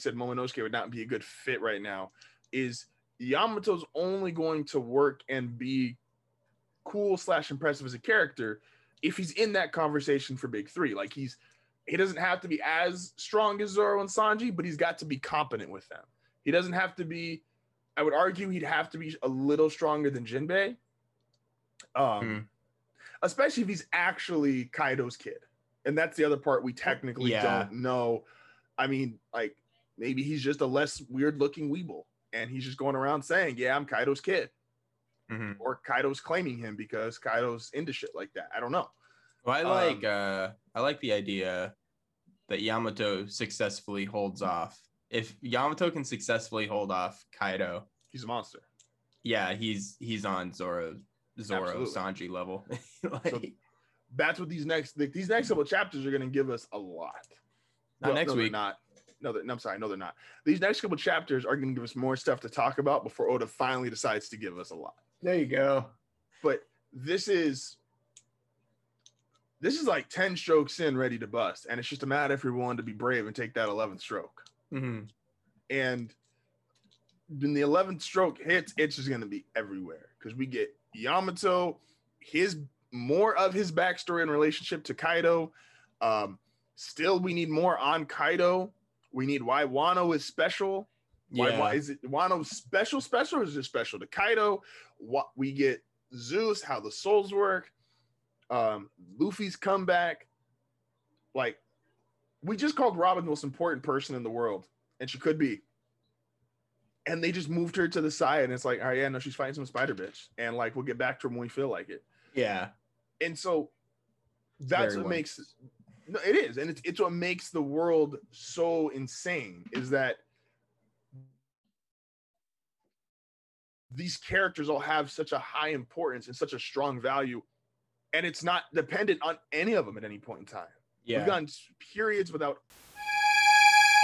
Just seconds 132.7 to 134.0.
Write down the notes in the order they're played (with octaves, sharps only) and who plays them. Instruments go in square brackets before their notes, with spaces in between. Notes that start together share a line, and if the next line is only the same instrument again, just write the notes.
[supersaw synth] G#5 D7